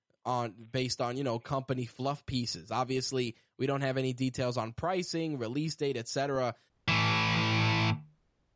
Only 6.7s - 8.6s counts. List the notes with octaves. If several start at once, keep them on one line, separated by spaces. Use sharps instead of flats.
A2 E3